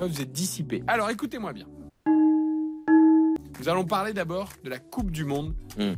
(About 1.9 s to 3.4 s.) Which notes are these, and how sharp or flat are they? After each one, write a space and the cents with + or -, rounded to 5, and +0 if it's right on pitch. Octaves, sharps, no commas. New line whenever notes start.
D#4 +5
D#4 +40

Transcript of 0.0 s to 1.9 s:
Vous êtes dissipés. Alors, écoutez-moi bien.